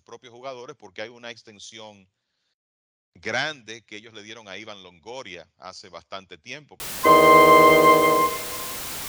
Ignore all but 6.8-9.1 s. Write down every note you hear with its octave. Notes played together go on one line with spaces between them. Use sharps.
E2 D#3 C6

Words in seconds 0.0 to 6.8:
propios jugadores, porque hay una extensión grande que ellos le dieron a Iván Longoria hace bastante tiempo,